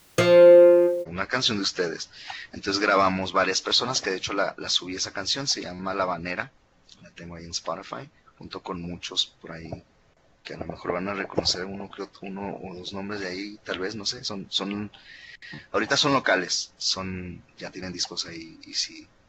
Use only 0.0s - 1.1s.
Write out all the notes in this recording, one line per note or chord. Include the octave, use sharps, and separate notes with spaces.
F3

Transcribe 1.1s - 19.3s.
una canción de ustedes. Entonces grabamos varias personas, que de hecho la, la subí esa canción, se llama La Banera, la tengo ahí en Spotify, junto con muchos por ahí que a lo mejor van a reconocer uno, creo, uno o dos nombres de ahí, tal vez, no sé, son, son, ahorita son locales, son, ya tienen discos ahí y sí,